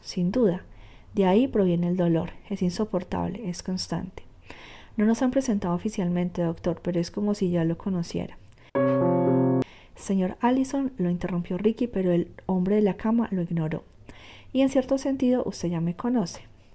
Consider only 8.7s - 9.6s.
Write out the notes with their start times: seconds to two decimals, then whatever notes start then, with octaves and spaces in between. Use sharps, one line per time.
8.75 C3 C#5
9.01 F3
9.27 C3